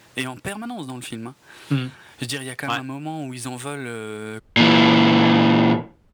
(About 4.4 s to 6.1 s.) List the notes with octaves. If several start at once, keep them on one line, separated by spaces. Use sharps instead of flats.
A#2 E3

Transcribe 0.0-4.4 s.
Et en permanence dans le film. Hein. Hmm. Je veux dire, il y a quand même un moment où ils en veulent euh,